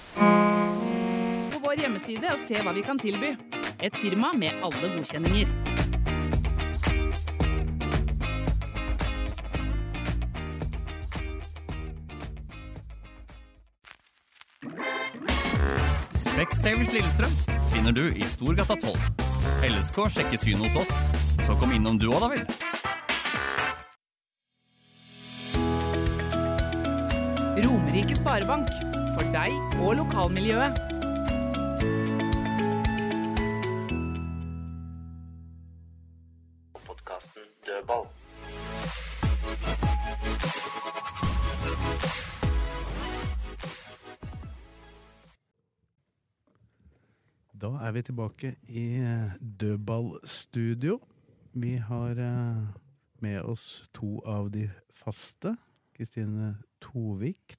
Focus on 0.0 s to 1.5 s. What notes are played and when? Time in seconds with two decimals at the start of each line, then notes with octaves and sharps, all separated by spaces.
0.16 F3 G#3
0.77 F#3 A#3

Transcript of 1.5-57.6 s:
på vår hjemmeside og se hva vi kan tilby. Et firma med alle godkjenninger. Specsavers Lillestrøm finner du i Storgata 12. LSK sjekker syn hos oss, så kom innom du òg, da vel. Romerike Sparebank. For deg og lokalmiljøet. podkasten Dødball. Da er vi tilbake i eh, dødballstudio. Vi har eh, med oss to av de faste. Kristine Tovik,